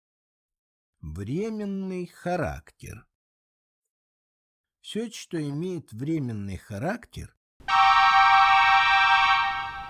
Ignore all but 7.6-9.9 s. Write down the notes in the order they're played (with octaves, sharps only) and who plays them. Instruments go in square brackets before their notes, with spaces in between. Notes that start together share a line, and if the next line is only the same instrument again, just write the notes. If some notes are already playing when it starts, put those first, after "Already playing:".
[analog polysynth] G5 A#5 C#6 D6 E6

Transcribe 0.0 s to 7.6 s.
Временный характер Все, что имеет временный характер,